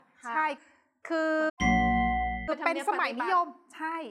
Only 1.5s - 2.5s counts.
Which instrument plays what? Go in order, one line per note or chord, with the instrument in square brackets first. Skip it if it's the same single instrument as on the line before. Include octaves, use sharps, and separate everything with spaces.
[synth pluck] A#1 F#3 A#3 [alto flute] F#5 [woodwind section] C6 [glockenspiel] B6 C7 G7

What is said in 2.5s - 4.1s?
เป็นสมัยนิยมใช่